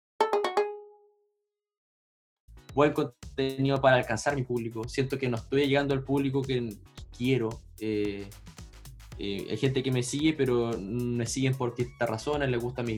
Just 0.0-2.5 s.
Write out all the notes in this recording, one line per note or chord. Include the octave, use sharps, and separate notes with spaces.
A4
G#4
F#4
G#4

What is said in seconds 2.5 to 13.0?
Buen contenido para alcanzar mi público. Siento que no estoy llegando al público que quiero. Eh, eh, hay gente que me sigue, pero me siguen por distintas razones, les gustan mis